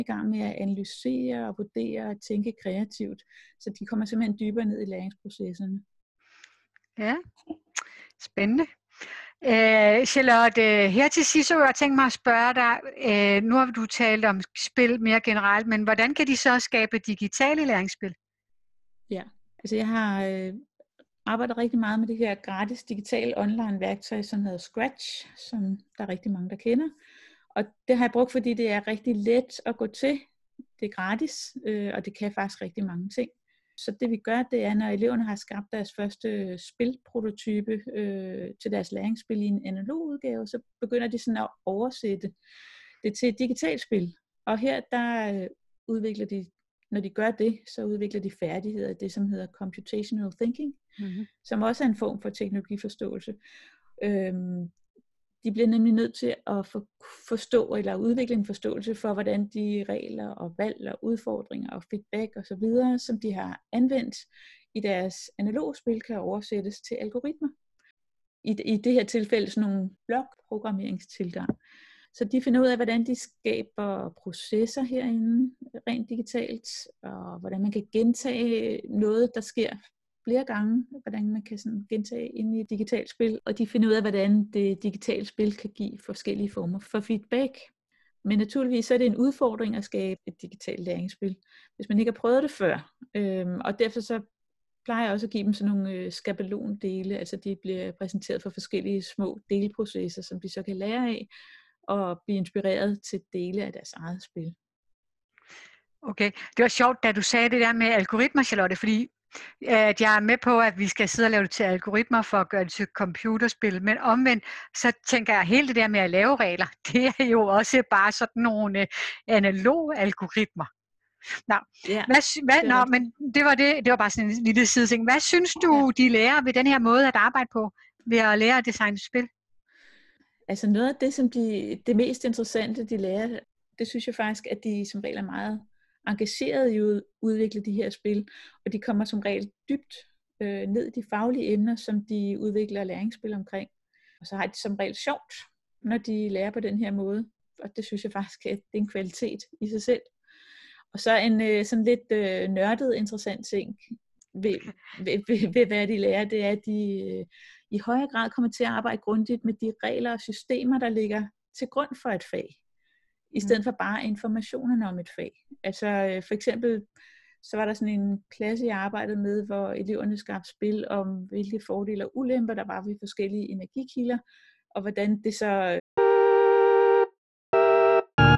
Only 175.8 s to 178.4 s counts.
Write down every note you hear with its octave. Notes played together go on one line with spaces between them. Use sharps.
G4 A#4
G4 A#4 E5
D2 A#2 G#5 F6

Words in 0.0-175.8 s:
gang med at analysere og vurdere og tænke kreativt. Så de kommer simpelthen dybere ned i læringsprocesserne. Ja, spændende. Øh, Charlotte, her til sidst så jeg tænkt mig at spørge dig, øh, nu har du talt om spil mere generelt, men hvordan kan de så skabe digitale læringsspil? Ja, altså jeg har øh, arbejdet rigtig meget med det her gratis digitale online værktøj, som hedder Scratch, som der er rigtig mange, der kender. Og det har jeg brugt, fordi det er rigtig let at gå til. Det er gratis, øh, og det kan faktisk rigtig mange ting. Så det vi gør, det er, når eleverne har skabt deres første spilprototype øh, til deres læringsspil i en analog udgave, så begynder de sådan at oversætte det til et digitalt spil. Og her der øh, udvikler de, når de gør det, så udvikler de færdigheder i det, som hedder computational thinking, mm-hmm. som også er en form for teknologiforståelse. Øhm, de bliver nemlig nødt til at for, forstå eller udvikle en forståelse for, hvordan de regler og valg og udfordringer og feedback og så videre, som de har anvendt i deres analoge spil, kan oversættes til algoritmer. I, i det her tilfælde sådan nogle blokprogrammeringstilgang. Så de finder ud af, hvordan de skaber processer herinde rent digitalt, og hvordan man kan gentage noget, der sker flere gange, hvordan man kan sådan gentage ind i et digitalt spil, og de finder ud af, hvordan det digitale spil kan give forskellige former for feedback. Men naturligvis så er det en udfordring at skabe et digitalt læringsspil, hvis man ikke har prøvet det før. Øhm, og derfor så plejer jeg også at give dem sådan nogle øh, skabelondele, altså de bliver præsenteret for forskellige små delprocesser, som de så kan lære af, og blive inspireret til dele af deres eget spil. Okay, det var sjovt, da du sagde det der med algoritmer, Charlotte, fordi at jeg er med på, at vi skal sidde og lave det til algoritmer for at gøre det til computerspil, men omvendt, så tænker jeg, at hele det der med at lave regler, det er jo også bare sådan nogle øh, analoge algoritmer. Nå, ja, hvad, hvad, nå, men det var, det, det var bare sådan en lille sideting. Hvad synes du, de lærer ved den her måde at arbejde på, ved at lære at designe spil? Altså noget af det, som de, det mest interessante, de lærer, det synes jeg faktisk, at de som regel er meget engageret i at udvikle de her spil, og de kommer som regel dybt øh, ned i de faglige emner, som de udvikler læringsspil omkring. Og så har de som regel sjovt, når de lærer på den her måde, og det synes jeg faktisk, at det er en kvalitet i sig selv. Og så en øh, sådan lidt øh, nørdet interessant ting ved, ved, ved, ved, hvad de lærer, det er, at de øh, i højere grad kommer til at arbejde grundigt med de regler og systemer, der ligger til grund for et fag i stedet mm. for bare informationerne om et fag. Altså øh, for eksempel, så var der sådan en klasse, jeg arbejdede med, hvor eleverne skabte spil om, hvilke fordele og ulemper der var ved forskellige energikilder, og hvordan det så